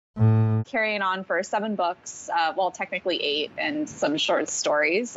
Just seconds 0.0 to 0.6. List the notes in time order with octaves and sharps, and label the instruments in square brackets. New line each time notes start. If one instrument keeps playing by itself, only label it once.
[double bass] A2